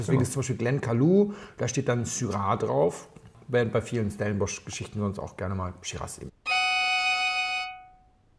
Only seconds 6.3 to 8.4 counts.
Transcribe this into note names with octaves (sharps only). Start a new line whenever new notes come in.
F#5 D#6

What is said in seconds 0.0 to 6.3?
Deswegen genau. ist zum Beispiel Glen Calou, da steht dann Syrah drauf. Während bei vielen Stellenbosch-Geschichten sonst auch gerne mal Shiraz eben.